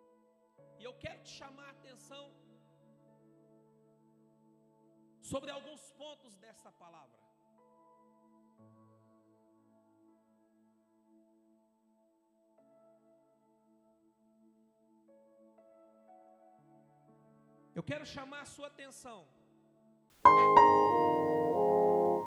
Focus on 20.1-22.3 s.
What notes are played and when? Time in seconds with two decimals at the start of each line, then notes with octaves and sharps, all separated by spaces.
20.25 G#2 D#3 C4 G#4 C6
20.57 A#5
20.88 F2 D#3 A#3 F4 A#4
21.52 F3 G#3 C4 F4 G#4